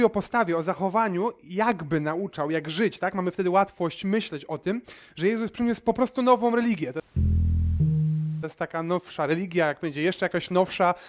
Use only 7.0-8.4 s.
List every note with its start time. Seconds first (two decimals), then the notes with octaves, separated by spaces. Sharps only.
7.16 E1
7.80 D#3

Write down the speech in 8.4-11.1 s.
jest taka nowsza religia, jak będzie jeszcze jakaś nowsza,